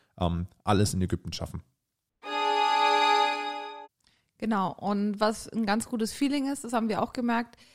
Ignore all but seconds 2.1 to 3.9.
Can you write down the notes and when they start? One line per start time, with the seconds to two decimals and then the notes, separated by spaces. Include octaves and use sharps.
2.26 D4 G#4 D#6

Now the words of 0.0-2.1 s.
ähm, alles in Ägypten schaffen.